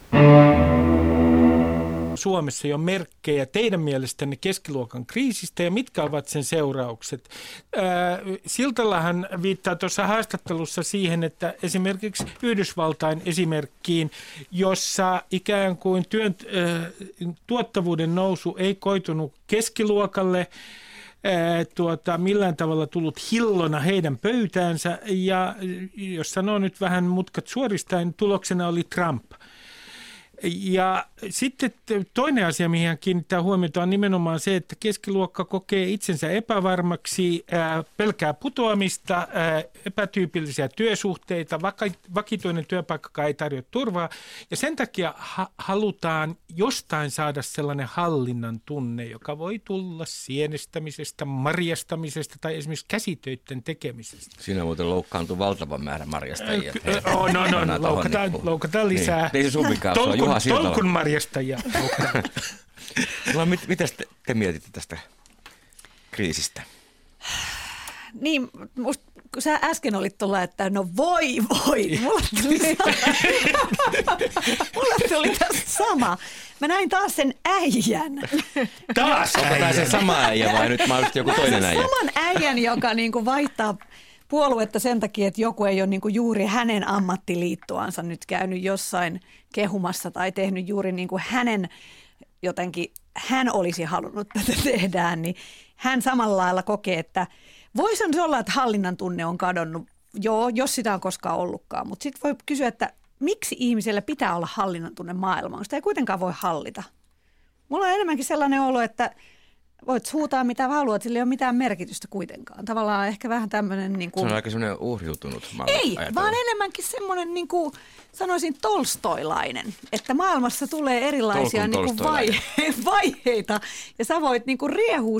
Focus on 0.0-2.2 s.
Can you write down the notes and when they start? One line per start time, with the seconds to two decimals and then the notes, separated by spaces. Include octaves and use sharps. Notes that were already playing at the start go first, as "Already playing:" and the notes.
0.12 D3
0.54 E2